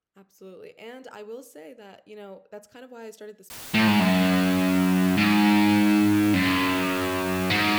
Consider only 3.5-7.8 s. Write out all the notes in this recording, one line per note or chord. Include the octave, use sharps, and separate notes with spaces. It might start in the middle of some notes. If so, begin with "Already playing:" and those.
A2
G#2
F#2
G#2
F#2
G#2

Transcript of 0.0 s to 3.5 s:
absolutely and i will say that you know that's kind of why i started this